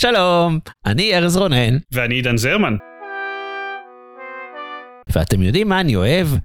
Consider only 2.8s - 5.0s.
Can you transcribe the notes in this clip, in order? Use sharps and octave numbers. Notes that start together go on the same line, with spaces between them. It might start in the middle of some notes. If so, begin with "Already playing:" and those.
Already playing: B3 E4
G4 G5
B3 F#4
C4 C5
D4 D5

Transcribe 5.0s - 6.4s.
ואתם יודעים מה אני אוהב?